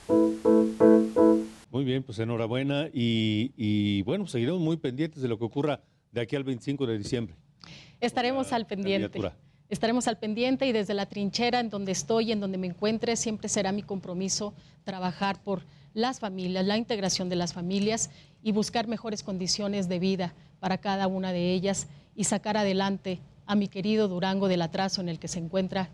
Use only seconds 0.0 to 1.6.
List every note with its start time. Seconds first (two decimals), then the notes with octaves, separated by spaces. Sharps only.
0.09 A3 E4 B4
0.45 A3 E4 B4
0.80 A3 E4 B4
1.16 A3 E4 B4